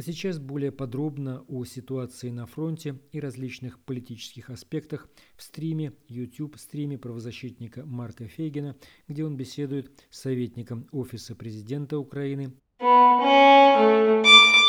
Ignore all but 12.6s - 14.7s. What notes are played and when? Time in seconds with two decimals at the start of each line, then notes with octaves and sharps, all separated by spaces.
12.81 B3
13.21 C#4
13.77 A3
14.25 D6